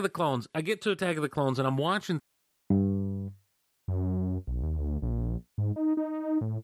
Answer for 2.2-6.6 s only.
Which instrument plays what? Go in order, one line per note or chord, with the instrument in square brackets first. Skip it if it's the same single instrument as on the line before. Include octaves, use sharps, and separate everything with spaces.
[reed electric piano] G2
[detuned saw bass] F#2
B1
D#2
D2
A#1
G#2
D#4
D#4
A2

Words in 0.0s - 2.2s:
the Clones, I get to Attack of the Clones and I'm watching